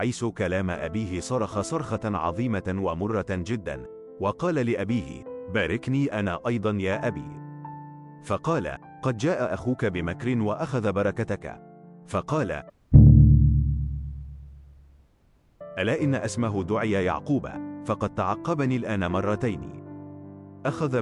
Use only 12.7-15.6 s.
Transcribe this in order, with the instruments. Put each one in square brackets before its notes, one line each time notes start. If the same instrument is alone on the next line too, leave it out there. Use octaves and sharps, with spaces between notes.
[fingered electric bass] C#2 A2 D3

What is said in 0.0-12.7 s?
عيسو كلام أبيه صرخ صرخة عظيمة ومرة جدا وقال لأبيه باركني أنا أيضا يا أبي. فقال قد جاء أخوك بمكر وأخذ بركتك. فقال